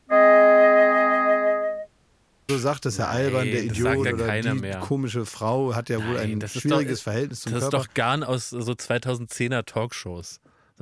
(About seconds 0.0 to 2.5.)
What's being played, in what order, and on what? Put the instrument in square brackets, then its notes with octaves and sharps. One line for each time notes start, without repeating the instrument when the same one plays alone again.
[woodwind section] G#3 C4 G#4 D#5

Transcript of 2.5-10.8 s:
so sagt, das ist ja Nein, albern, der das Idiot ja oder die mehr. komische Frau hat ja wohl Nein, ein das ist schwieriges doch- Verhältnis zum Das ist Körper. doch Garn aus so 2010er Talkshows.